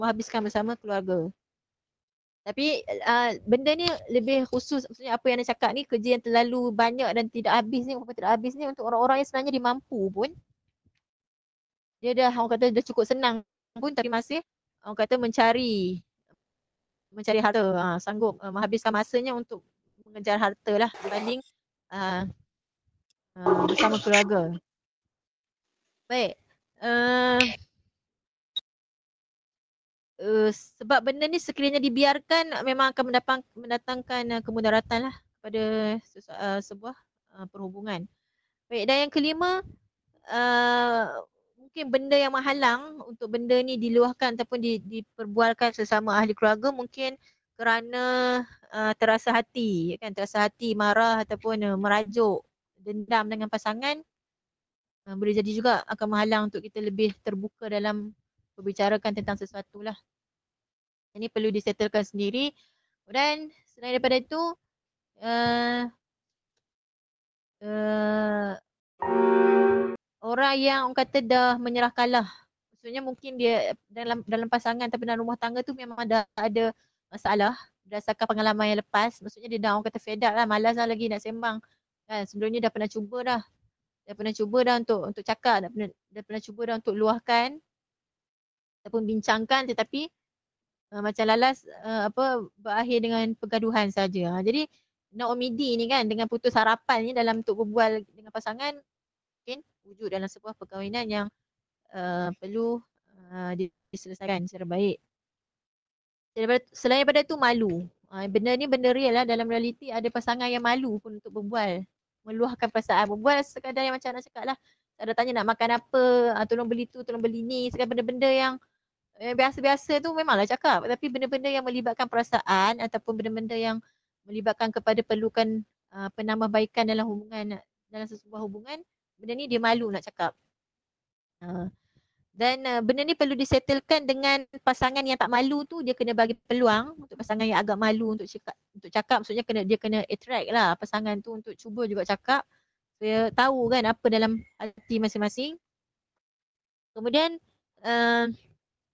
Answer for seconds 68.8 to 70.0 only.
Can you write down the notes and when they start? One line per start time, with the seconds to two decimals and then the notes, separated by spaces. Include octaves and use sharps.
69.02 F#3 A#3 G4 A#5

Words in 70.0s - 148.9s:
orang yang orang kata dah menyerah kalah. Maksudnya mungkin dia dalam dalam pasangan tapi dalam rumah tangga tu memang dah ada masalah berdasarkan pengalaman yang lepas. Maksudnya dia dah orang kata fed up lah, malas lah lagi nak sembang. Kan sebelumnya dah pernah cuba dah. Dah pernah cuba dah untuk untuk cakap, dah pernah, dah pernah cuba dah untuk luahkan ataupun bincangkan tetapi uh, macam lalas uh, apa berakhir dengan pergaduhan saja. Ha, jadi Naomidi ni kan dengan putus harapan ni dalam untuk berbual dengan pasangan mungkin wujud dalam sebuah perkahwinan yang uh, perlu uh, diselesaikan secara baik. Selain daripada tu malu. Uh, benda ni benda real lah dalam realiti ada pasangan yang malu pun untuk berbual. Meluahkan perasaan. Berbual sekadar yang macam nak cakap lah. Ada tanya nak makan apa, uh, tolong beli tu, tolong beli ni. Sekadar benda-benda yang eh, biasa-biasa tu memanglah cakap. Tapi benda-benda yang melibatkan perasaan ataupun benda-benda yang melibatkan kepada perlukan uh, penambahbaikan dalam hubungan, dalam sebuah hubungan, benda ni dia malu nak cakap. Uh, dan uh, benda ni perlu disettlekan dengan pasangan yang tak malu tu dia kena bagi peluang untuk pasangan yang agak malu untuk cakap untuk cakap maksudnya kena dia kena attract lah pasangan tu untuk cuba juga cakap supaya tahu kan apa dalam hati masing-masing. Kemudian uh,